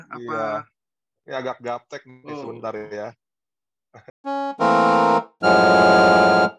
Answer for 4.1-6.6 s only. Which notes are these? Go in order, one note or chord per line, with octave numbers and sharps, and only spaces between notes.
C#4
E3 A3 A#3 C4 A#4
F#2 A2 F3 F#3 G#3 F6